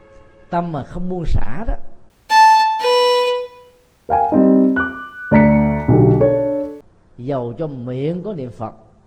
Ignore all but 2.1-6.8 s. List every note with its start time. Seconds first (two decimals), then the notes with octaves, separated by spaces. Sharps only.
2.30 A5
2.80 B4
4.09 A#4 F5 G5 G#5
4.32 G3 C4 D#4
4.76 D6 F#6
5.31 D2 D5 A#5 B6 C#7
5.88 B1 B2 D3 G4
6.20 D4 A4 C#5